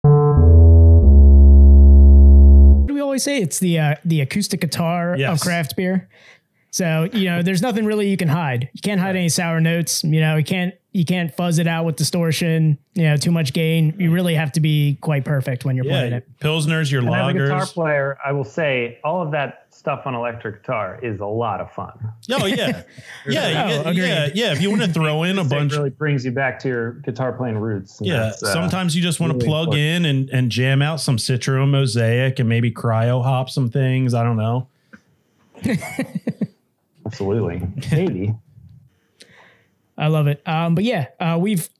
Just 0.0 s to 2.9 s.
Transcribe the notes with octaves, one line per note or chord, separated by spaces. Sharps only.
D3
E2
C#2